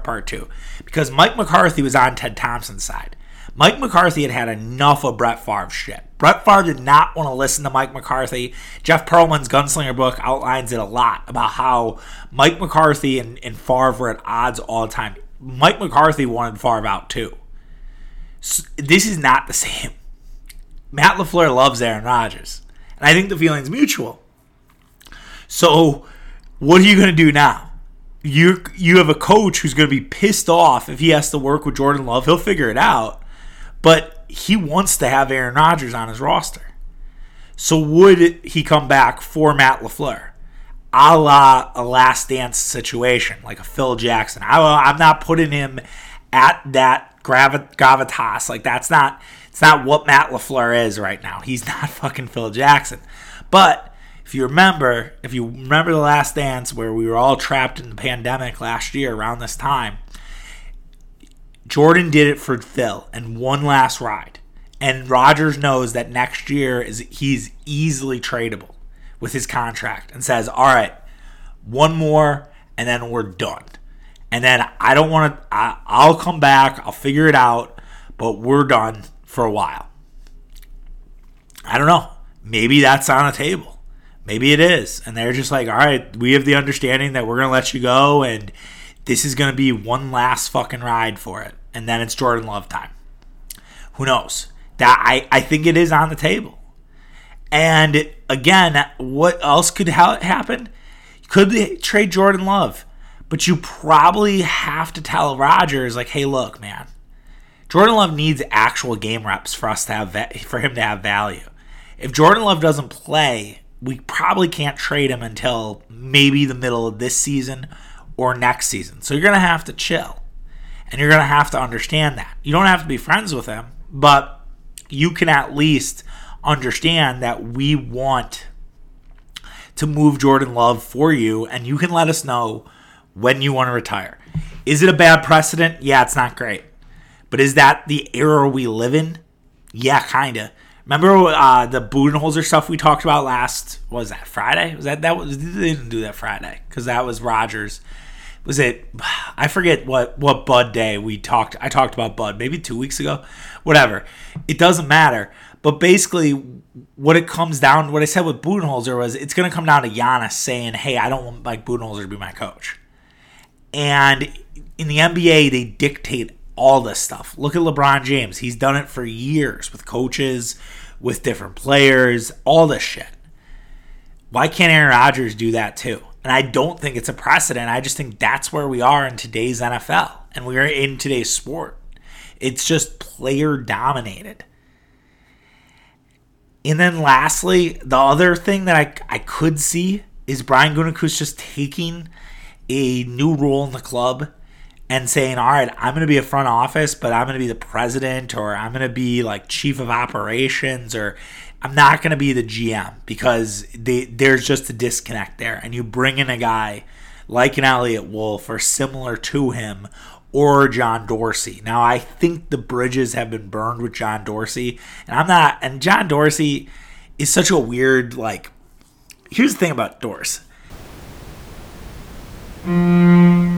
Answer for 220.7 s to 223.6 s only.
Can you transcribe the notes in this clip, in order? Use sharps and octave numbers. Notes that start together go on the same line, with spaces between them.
F3